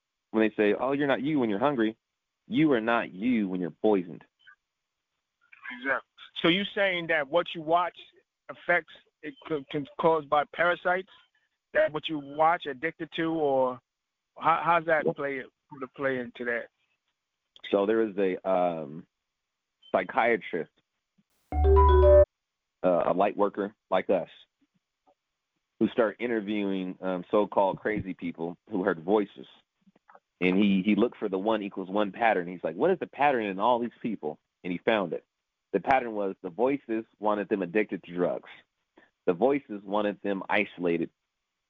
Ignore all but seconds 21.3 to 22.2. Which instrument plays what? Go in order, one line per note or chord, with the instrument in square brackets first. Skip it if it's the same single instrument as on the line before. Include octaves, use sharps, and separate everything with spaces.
[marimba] D2
G4
B5
F#4
D5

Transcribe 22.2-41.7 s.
uh, a light worker like us, who start interviewing um, so-called crazy people who heard voices, and he he looked for the one equals one pattern. He's like, what is the pattern in all these people? And he found it. The pattern was the voices wanted them addicted to drugs. The voices wanted them isolated.